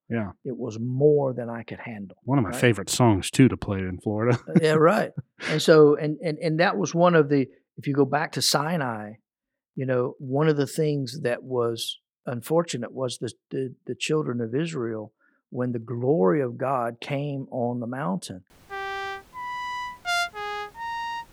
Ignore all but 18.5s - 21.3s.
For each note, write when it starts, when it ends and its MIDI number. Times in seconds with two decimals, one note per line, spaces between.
18.72 19.19 67
19.35 19.95 83
20.06 20.24 77
20.35 20.66 68
20.77 21.21 82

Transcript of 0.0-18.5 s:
yeah. It was more than I could handle. One of my Right. favorite songs too to play in Florida. Uh, yeah, right. And so, and and and that was one of the. If you go back to Sinai, you know, one of the things that was unfortunate was the the, the children of Israel when the glory of God came on the mountain.